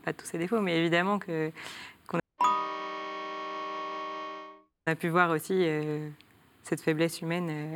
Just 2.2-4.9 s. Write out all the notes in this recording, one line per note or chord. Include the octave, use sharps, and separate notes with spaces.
G3 D#4 B5 C#6 D#6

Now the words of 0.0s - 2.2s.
pas de tous ses défauts, mais évidemment qu'on